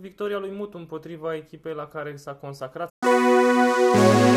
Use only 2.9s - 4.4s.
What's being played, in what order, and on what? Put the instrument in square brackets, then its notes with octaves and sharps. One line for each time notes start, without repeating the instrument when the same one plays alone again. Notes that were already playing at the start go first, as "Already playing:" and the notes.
[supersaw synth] B3 F#4 B4
A2 G#3 B3 F#4 C#5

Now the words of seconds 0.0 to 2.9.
victoria lui Mutu împotriva echipei la care s-a consacrat,